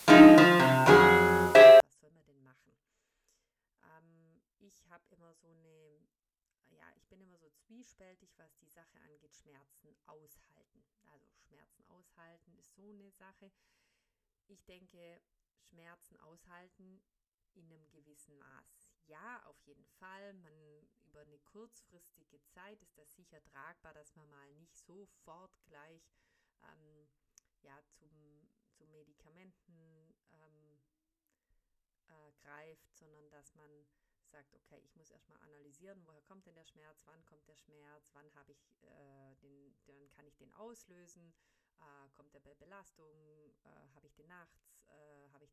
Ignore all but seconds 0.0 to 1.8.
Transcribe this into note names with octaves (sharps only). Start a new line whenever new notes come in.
F3 G#3 D#4
F3
C3
F2 F#3 G#4
G4 G#4 C5 E5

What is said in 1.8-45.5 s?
Was soll man denn machen? Ähm, ich habe immer so eine, ja, ich bin immer so zwiespältig, was die Sache angeht, Schmerzen aushalten. Also Schmerzen aushalten ist so eine Sache. Ich denke, Schmerzen aushalten in einem gewissen Maß. Ja, auf jeden Fall. Man über eine kurzfristige Zeit ist das sicher tragbar, dass man mal nicht sofort gleich ähm, ja, zum, zu Medikamenten ähm, äh, greift, sondern dass man sagt, okay, ich muss erstmal analysieren, woher kommt denn der Schmerz, wann kommt der Schmerz, wann habe ich äh, den, dann kann ich den auslösen, äh, kommt er bei Belastung, äh, habe ich den nachts, äh, habe ich